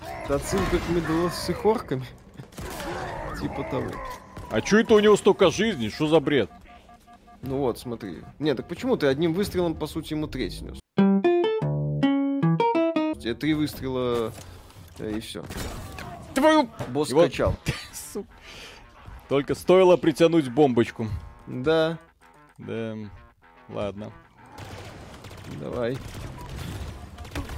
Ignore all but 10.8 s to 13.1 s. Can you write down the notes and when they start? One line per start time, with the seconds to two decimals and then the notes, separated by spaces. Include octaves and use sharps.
10.98 G3
11.24 F4
11.44 A4
11.62 D2
12.03 C#4
12.43 E3
12.60 A#4
12.75 E4
12.96 D#4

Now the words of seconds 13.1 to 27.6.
Тебе три выстрела э, и все. Твою... Босс качал. Только стоило притянуть бомбочку. Да, Да, ладно. давай.